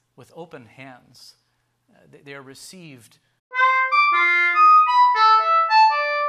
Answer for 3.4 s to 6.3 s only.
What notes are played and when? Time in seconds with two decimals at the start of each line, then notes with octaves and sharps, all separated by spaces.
3.54 C5
3.92 D6
4.13 F4
4.55 D#6
4.88 B5
5.15 A4
5.40 E5
5.70 A5
5.91 D5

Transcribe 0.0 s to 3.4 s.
with open hands. Uh, they, they are received